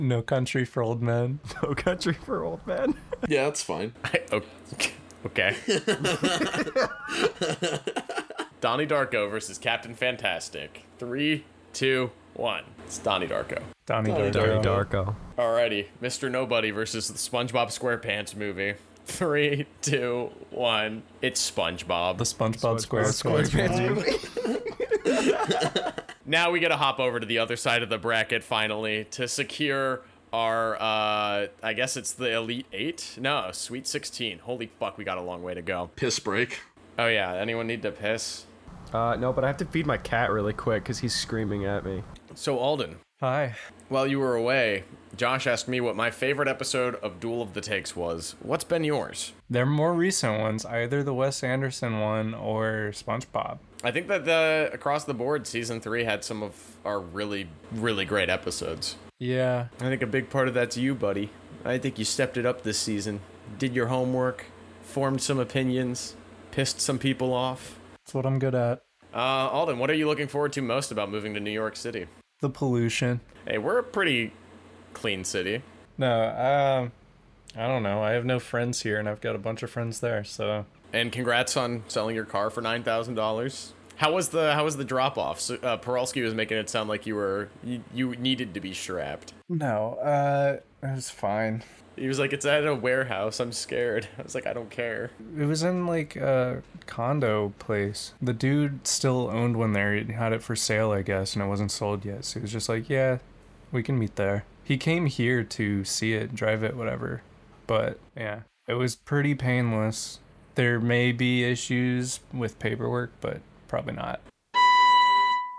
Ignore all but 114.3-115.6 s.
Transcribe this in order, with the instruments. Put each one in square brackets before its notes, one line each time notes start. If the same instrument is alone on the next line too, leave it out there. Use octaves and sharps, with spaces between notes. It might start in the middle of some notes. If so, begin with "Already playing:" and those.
[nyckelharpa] B5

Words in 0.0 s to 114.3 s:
No Country for Old Men. No Country for Old Men. Yeah, that's fine. I- o- okay. Donnie Darko versus Captain Fantastic. Three, two, one. It's Donnie Darko. Donnie Donnie Darko. Darko. Alrighty, Mr. Nobody versus the SpongeBob SquarePants movie. Three, two, one. It's SpongeBob. The SpongeBob SquarePants. Movie. Now we gotta hop over to the other side of the bracket finally to secure our uh I guess it's the Elite Eight? No, Sweet Sixteen. Holy fuck, we got a long way to go. Piss break. Oh yeah, anyone need to piss? Uh, no, but I have to feed my cat really quick because he's screaming at me. So Alden, Hi. while you were away, Josh asked me what my favorite episode of Duel of the Takes was. What's been yours? They're more recent ones, either the Wes Anderson one or SpongeBob. I think that the across the board season three had some of our really, really great episodes. Yeah. I think a big part of that's you, buddy. I think you stepped it up this season. Did your homework, formed some opinions, pissed some people off. That's what I'm good at. Uh, Alden, what are you looking forward to most about moving to New York City? The pollution. Hey, we're a pretty clean city. No, um, I don't know. I have no friends here, and I've got a bunch of friends there. So And congrats on selling your car for nine thousand dollars. How was the How was the drop off? So, uh, Peralski was making it sound like you were you, you needed to be strapped. no, uh, it was fine. He was like, "It's at a warehouse. I'm scared." I was like, "I don't care." It was in like a condo place. The dude still owned one there. He had it for sale, I guess, and it wasn't sold yet. So he was just like, "Yeah, we can meet there." He came here to see it, drive it, whatever. But yeah, it was pretty painless. There may be issues with paperwork, but probably not.